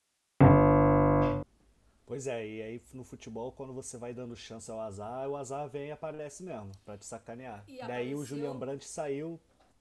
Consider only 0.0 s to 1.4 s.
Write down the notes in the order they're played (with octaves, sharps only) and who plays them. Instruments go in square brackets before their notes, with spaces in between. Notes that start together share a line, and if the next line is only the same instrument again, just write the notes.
[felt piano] G1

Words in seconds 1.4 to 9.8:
Pois é, e aí no futebol, quando você vai dando chance ao azar, o azar vem e aparece mesmo, pra te sacanear. E Daí apareceu... o Julian Brandt saiu